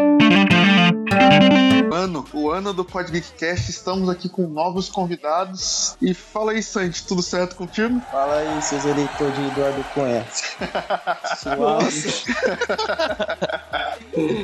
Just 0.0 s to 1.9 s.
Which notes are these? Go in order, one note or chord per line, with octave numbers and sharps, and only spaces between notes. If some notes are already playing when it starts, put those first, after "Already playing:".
Already playing: D4
A3
F3
G3
F3 A3
G3
F3
G3
C4
D3
C4
D4
C4
A3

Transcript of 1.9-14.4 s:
ano, o ano do Podgeekcast. Estamos aqui com novos convidados. E fala aí, Santi, tudo certo contigo? Fala aí, seus eleitores de Eduardo Cunha. Suave. E